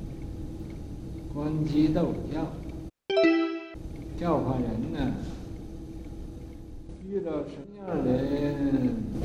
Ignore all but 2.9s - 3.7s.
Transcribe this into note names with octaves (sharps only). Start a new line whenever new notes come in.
G4
E5
E4